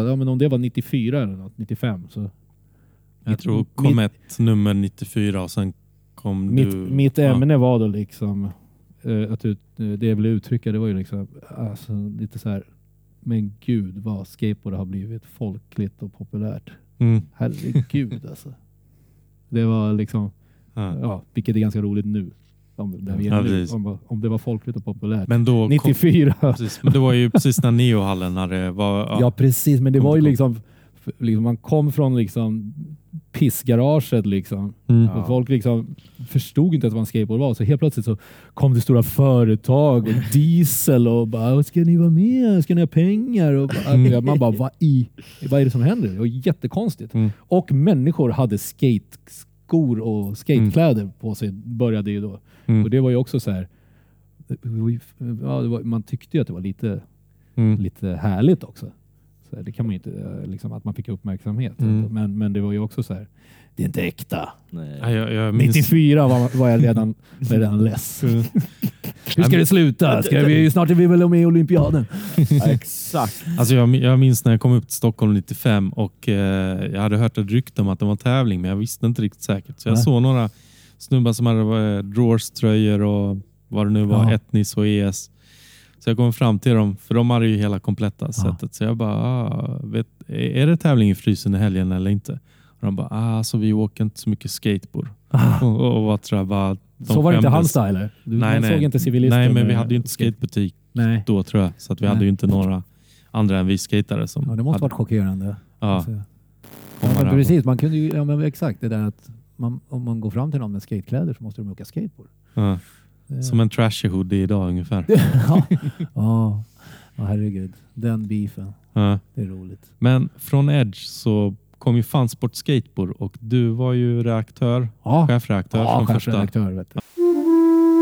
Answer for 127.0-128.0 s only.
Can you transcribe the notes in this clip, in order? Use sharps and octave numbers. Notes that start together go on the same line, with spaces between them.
F4
D4
E4